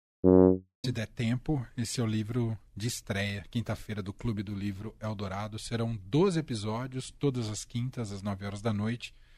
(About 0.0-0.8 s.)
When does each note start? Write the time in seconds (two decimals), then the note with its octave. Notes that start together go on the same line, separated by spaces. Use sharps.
0.24 F#2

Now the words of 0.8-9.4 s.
se der tempo, esse é o livro de estreia, quinta-feira do Clube do Livro Eldorado. Serão 12 episódios, todas as quintas, às 9 horas da noite.